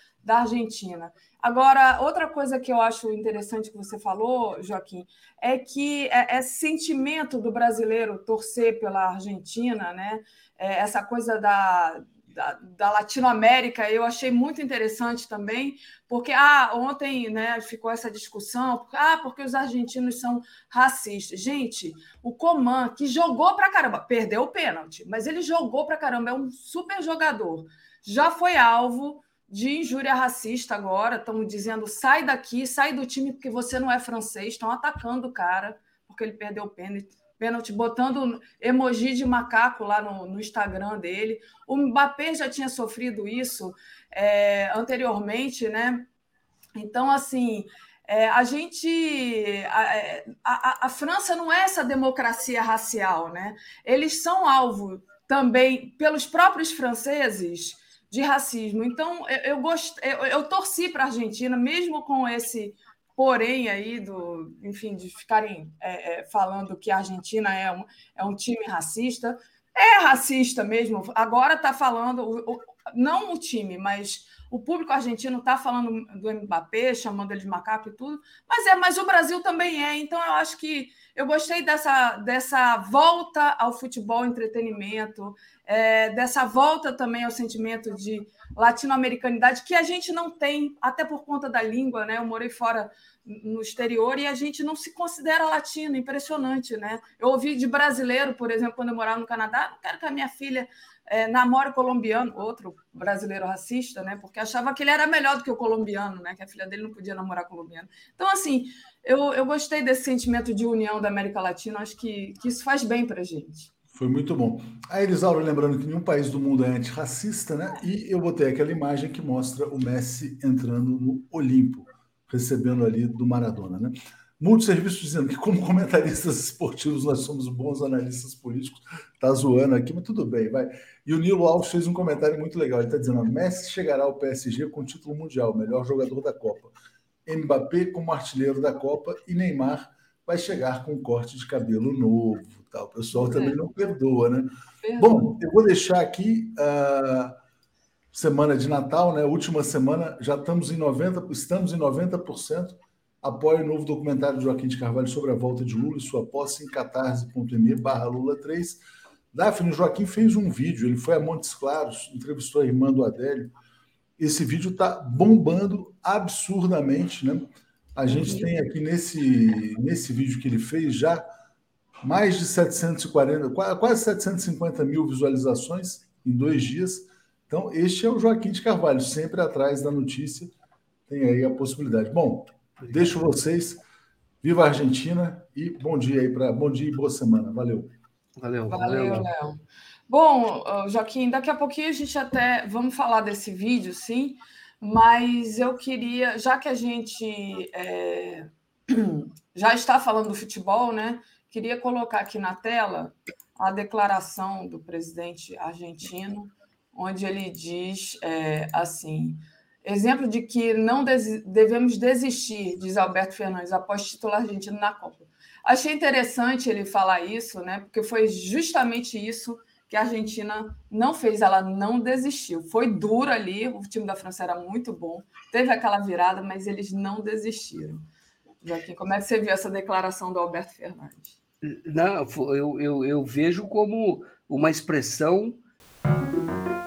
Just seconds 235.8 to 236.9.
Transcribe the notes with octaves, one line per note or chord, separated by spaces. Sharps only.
D2
C#4
E3
F#2
F4